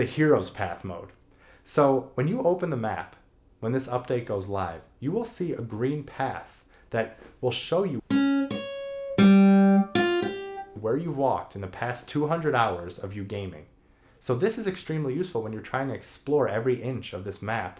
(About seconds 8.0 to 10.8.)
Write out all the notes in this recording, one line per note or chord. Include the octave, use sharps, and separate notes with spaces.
C#4
C#5
G3
F4
G4